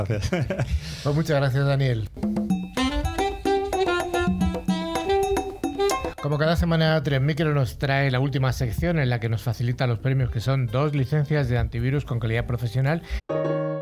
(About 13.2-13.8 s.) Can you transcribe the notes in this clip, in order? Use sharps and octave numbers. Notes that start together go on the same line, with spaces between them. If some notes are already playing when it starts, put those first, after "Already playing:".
D#3 C#5 D#5
D#3 C#5